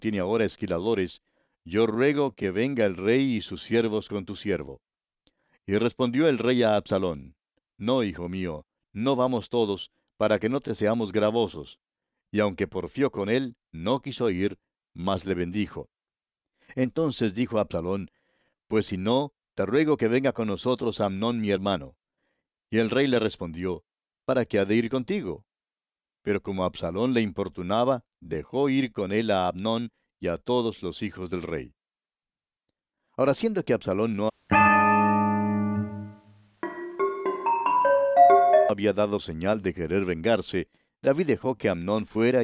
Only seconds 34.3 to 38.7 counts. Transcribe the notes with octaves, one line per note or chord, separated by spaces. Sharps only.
G#2 D4 D#5 G#5 A5
F4
G4
F#4
A#5
B5
C#5
F5
G4
D#5